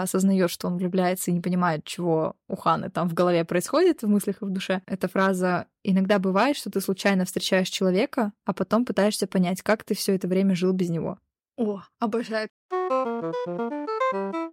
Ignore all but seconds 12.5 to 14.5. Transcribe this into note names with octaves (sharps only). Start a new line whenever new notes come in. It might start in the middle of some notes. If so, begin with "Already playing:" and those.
F#4
C4
A#3
E3
B4
F3
A#3
D4
A4
C5
G3
E4